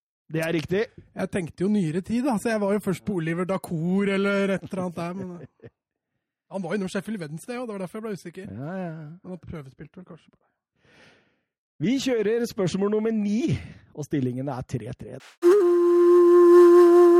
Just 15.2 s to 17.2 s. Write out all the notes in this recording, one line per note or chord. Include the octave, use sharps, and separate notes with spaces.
F4
G#4
F4